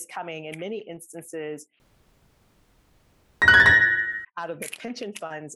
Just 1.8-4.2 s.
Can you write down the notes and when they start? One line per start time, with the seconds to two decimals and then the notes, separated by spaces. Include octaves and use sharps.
3.42 A#6
3.48 F#6
3.54 G#6
3.60 A6
3.66 A#6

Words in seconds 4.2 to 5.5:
out of the pension funds